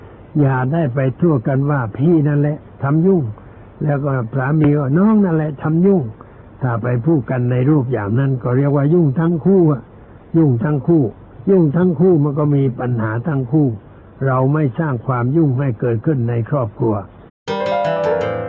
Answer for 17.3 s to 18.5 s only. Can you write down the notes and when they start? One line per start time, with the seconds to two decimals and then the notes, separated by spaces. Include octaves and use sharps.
17.47 G3 A#4
17.60 C5
17.66 G3
17.72 F5
17.84 E3 E5
17.96 D5
18.04 F2 A4
18.09 A#4
18.21 A2 C5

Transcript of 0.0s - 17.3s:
อย่าได้ไปทั่วกันว่าพี่นั่นแหละทำยุ่งแล้วก็สามีว่าน้องนั่นแหละทำยุ่งถ้าไปพูดกันในรูปอย่างนั้น ก็เรียกว่ายุ่งทั้งคู่ยุ่งทั้งคู่ยุ่งทั้งคู่มันก็มีปัญหาทั้งคู่เราไม่สร้างความยุ่งให้เกิดขึ้นในครอบครัว